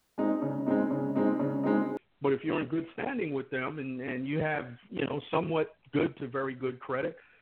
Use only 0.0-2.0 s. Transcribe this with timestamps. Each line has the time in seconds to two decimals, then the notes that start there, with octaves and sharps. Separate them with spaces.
0.18 G#3 C4 D#4
0.42 C#3
0.66 G#3 C4 D#4
0.91 C#3
1.15 G#3 C4 D#4
1.39 C#3
1.63 G#3 C4 D#4